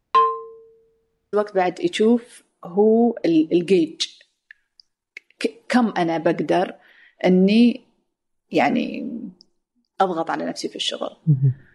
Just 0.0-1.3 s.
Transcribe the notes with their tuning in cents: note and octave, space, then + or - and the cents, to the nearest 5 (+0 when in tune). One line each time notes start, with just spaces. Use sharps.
A4 +45 C6 +0